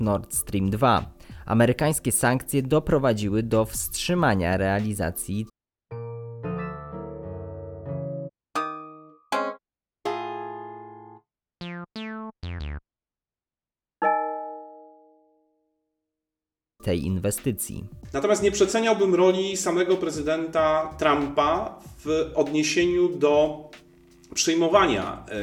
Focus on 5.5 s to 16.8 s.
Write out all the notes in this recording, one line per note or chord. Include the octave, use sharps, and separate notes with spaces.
A#2 A#3 D7
D2 F3 A4 C5 D#6 F6
D6 E6 A6 B6 E7
F#3 A#3 E4
F#2
C#3 E3
D#3 D6 D#6
G#3 C4 C#4
A2 F4 G#4
F3
A3
F2
D2
D#4 A#4 D#5 G#5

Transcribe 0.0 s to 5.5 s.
Nord Stream 2. Amerykańskie sankcje doprowadziły do wstrzymania realizacji